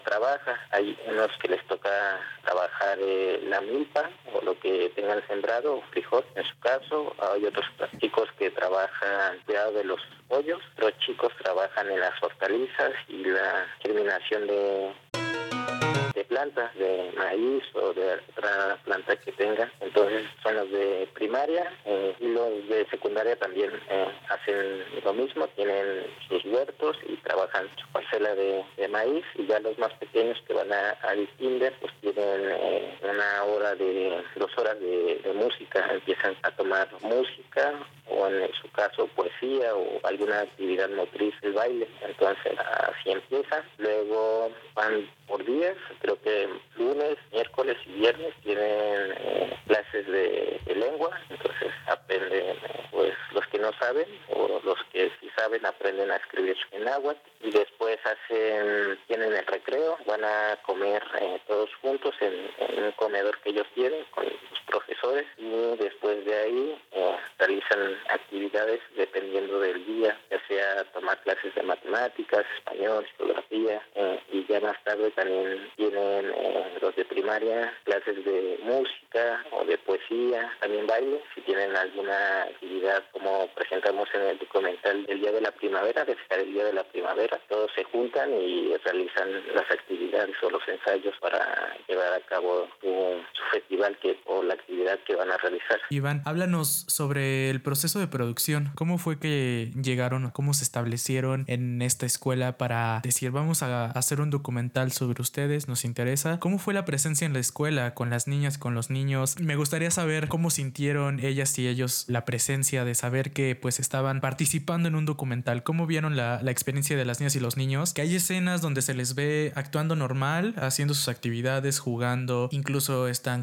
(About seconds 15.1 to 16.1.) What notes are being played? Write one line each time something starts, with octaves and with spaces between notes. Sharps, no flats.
E4
A#4
B3
D#5
D#3
C#3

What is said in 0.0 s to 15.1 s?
trabaja, hay unos que les toca trabajar eh, la milpa o lo que tengan sembrado, frijol en su caso, hay otros chicos que trabajan cuidado de los pollos, los chicos trabajan en las hortalizas y la germinación de,